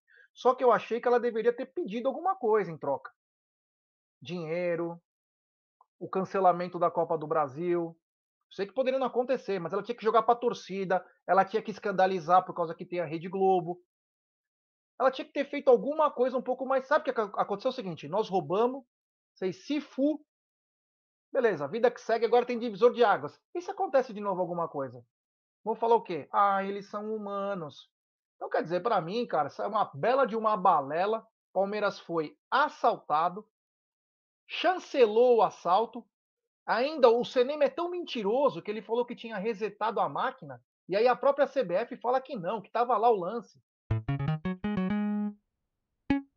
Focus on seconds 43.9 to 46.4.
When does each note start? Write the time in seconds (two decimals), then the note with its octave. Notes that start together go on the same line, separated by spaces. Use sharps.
43.91 A2
44.09 C#3
44.19 C#3
44.28 D#3
44.45 F#3
44.64 G#3
44.77 F#3
44.90 G#3
46.10 C#4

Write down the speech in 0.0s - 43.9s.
só que eu achei que ela deveria ter pedido alguma coisa em troca. Dinheiro, o cancelamento da Copa do Brasil, Sei que poderia não acontecer, mas ela tinha que jogar para a torcida, ela tinha que escandalizar por causa que tem a Rede Globo. Ela tinha que ter feito alguma coisa um pouco mais. Sabe o que aconteceu? É o seguinte: nós roubamos, vocês se fu. Beleza, a vida que segue agora tem divisor de águas. E se acontece de novo alguma coisa? Vou falar o quê? Ah, eles são humanos. Então quer dizer, para mim, cara, isso é uma bela de uma balela. Palmeiras foi assaltado, chancelou o assalto, Ainda o CNM é tão mentiroso que ele falou que tinha resetado a máquina e aí a própria CBF fala que não, que estava lá o lance.